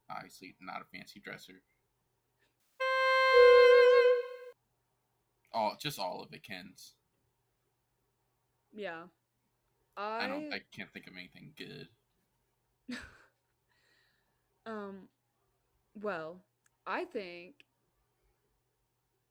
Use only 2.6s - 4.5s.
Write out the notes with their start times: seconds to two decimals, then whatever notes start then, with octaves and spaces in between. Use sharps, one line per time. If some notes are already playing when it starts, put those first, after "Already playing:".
2.81 C5
3.33 B4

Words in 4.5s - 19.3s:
All just all of it, Ken's. Yeah. I I, don't. I can't think of anything good. um well, I think